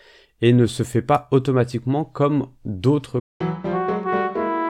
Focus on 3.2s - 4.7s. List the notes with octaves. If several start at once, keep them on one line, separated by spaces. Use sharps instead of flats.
E3 F#3
F3 G3
F#4
F#3 G#3
F#4
G3 A3
G#3 A#3 E4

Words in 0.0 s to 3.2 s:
et ne se fait pas automatiquement comme d'autres